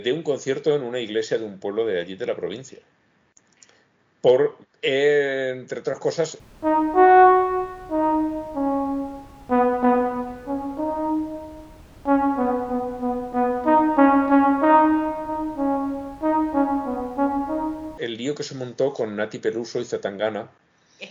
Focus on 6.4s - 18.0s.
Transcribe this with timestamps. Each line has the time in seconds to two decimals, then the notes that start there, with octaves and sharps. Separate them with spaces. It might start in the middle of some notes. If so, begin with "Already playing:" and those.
6.64 D#4
6.95 F#4
7.91 D#4
8.56 C#4
9.51 B3
9.83 B3
10.47 C#4
10.78 D#4
12.07 C#4
12.38 B3
12.70 B3
13.02 B3
13.34 B3
13.66 D#4
13.98 C#4
14.30 C#4
14.62 D#4
15.26 D#4
15.58 C#4
16.22 D#4
16.54 C#4
16.86 B3
17.18 C#4
17.49 D#4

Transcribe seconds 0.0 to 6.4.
dé un concierto en una iglesia de un pueblo de allí de la provincia. Por, eh, entre otras cosas,